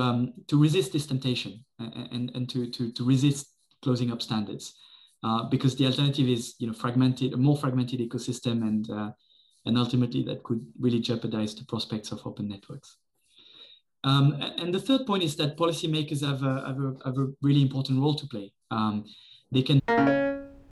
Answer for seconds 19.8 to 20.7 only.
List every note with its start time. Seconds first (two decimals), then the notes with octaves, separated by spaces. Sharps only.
19.88 A#3
19.98 C#3
20.07 C#4